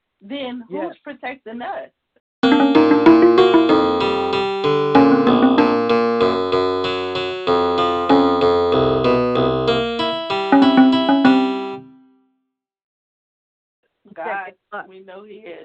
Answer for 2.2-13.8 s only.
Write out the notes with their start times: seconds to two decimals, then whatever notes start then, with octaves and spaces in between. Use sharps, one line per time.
2.43 A#3 C4
2.52 D4
2.60 C#4
2.75 A#2 D#4
2.91 D4
3.06 A#2 E4
3.22 F4
3.38 A#3 F#4
3.54 E4
3.69 F2 D#4
4.01 G3
4.33 G3
4.64 D3
4.95 A#2 C#4
5.12 C4
5.27 A#1 B3
5.42 C4
5.58 A#2 D4
5.90 A#2
6.21 F#2
6.52 F#2
6.84 F#3
7.15 F#3
7.47 F2
7.78 F3
8.10 F2 C#4
8.41 F2
8.72 C2
9.05 B2
9.36 C2
9.68 A#3
9.99 E4
10.30 G3
10.52 C#4
10.62 C4 E4
10.78 C4
10.93 E4
11.09 C#4
11.25 G3 C4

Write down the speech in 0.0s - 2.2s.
then who's yes. protecting us?